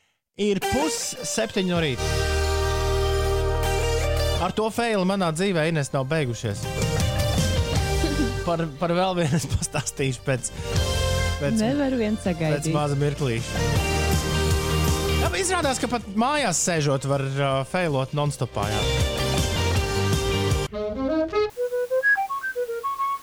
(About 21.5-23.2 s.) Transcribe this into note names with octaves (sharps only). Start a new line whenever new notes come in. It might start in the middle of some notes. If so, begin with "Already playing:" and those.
B4
B4
C5
G#6
G5
C#6
G6
B4
A#4
C#6
C#6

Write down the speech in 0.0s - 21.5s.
Ir pus septiņi no rīta. Ar to feilu manā dzīvē Ines nav beigušies. Par, par vēl vienu es pastāstīšu pēc, pēc, Nevaru vien pēc sagaidīt. maza mirklīša. Jā, izrādās, ka pat mājās sēžot, var uh, failot non-stopā.